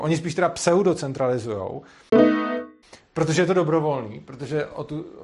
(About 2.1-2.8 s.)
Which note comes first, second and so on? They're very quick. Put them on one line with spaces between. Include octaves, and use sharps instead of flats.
A3 B3 D#4